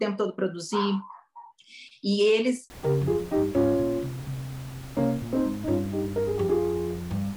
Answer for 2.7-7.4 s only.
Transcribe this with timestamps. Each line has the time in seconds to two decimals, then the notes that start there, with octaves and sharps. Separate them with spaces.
2.83 C#3 G4 A#4
3.01 F2
3.07 F4 G#4
3.20 F2
3.31 D#4 G4
3.37 G2
3.55 G#2 C#4 F4
3.79 A#2
4.02 C3
4.26 C3
4.97 C3 A#3 C#4
5.21 A#2
5.33 C4 D#4
5.44 G#2
5.63 D#4
5.68 G2 C#4 F4
5.92 D#4 G4
6.16 A#4
6.27 G#4
6.38 F2 G4
6.49 F4 G#4
7.11 G2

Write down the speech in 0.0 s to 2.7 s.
tempo todo produzir. E eles